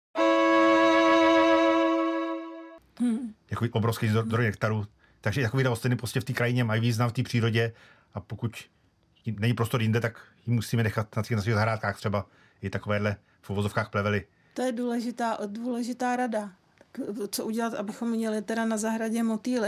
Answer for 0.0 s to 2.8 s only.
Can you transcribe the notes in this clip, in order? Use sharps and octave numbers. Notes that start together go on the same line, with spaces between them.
E4 C#5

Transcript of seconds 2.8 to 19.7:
hmm. jako obrovský zdroj nektaru. Takže takové rostliny prostě v té krajině mají význam v té přírodě a pokud není prostor jinde, tak ji musíme nechat na těch, na těch zahrádkách třeba i takovéhle v uvozovkách plevely. To je důležitá, důležitá rada co udělat, abychom měli teda na zahradě motýle.